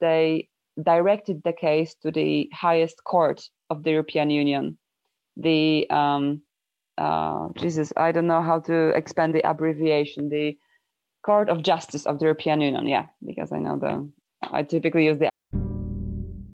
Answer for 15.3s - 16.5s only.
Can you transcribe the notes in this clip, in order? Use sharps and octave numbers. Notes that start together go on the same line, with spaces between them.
E1 A#1 G3